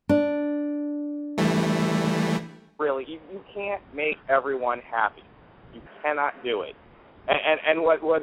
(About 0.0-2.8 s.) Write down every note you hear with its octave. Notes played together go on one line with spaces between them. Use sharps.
D4
E3 G3 A3